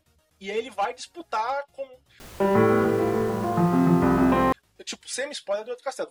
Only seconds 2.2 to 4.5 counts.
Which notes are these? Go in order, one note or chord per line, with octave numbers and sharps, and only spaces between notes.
G3
A2
B3
A2
F4
A2
G3
F4
F3
C3
F3
C2
C3
C4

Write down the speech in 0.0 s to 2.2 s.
E ele vai disputar com.